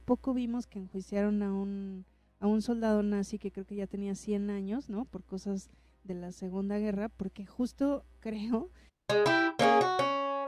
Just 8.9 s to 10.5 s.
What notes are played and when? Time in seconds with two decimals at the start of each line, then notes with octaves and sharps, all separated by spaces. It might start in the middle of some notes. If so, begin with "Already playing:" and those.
9.10 G#3
9.26 E4 G4
9.59 A#3 C#4 D4 G#4
9.81 F#4
9.99 C#4